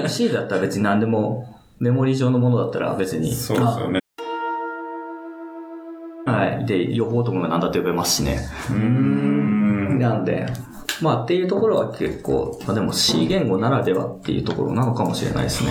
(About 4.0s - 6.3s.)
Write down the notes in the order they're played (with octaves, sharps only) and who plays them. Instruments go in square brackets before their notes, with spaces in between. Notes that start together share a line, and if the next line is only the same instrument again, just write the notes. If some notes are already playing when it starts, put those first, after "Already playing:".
[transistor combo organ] E4 [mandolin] A#4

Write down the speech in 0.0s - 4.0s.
C だったら別に何でも、メモリ上のものだったら別に、そうですよね。